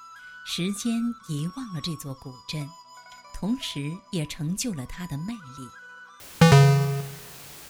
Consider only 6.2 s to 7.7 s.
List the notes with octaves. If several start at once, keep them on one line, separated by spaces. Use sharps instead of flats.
E3
C#3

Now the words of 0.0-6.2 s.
时间遗忘了这座古镇，同时也成就了它的魅力。